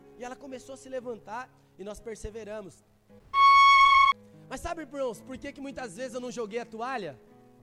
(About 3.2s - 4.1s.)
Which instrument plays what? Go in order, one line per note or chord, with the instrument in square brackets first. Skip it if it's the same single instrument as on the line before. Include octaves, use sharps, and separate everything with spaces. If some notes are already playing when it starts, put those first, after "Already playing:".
[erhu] C#6